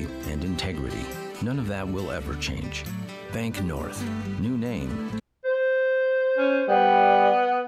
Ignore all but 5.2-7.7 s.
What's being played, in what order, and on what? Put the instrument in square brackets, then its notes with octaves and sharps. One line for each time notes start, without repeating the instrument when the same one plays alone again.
[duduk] C5
[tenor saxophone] C#4
[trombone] G3 [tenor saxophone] B3